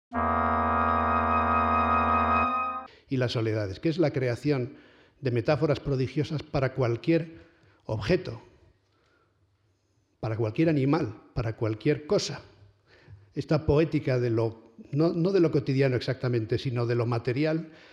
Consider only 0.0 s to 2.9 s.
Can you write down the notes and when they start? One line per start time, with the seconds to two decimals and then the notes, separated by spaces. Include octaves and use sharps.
0.14 E2 A#3 C4 D#6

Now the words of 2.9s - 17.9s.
y las soledades, que es la creación de metáforas prodigiosas para cualquier objeto, para cualquier animal, para cualquier cosa. Esta poética de lo, no, de lo cotidiano exactamente, sino de lo material,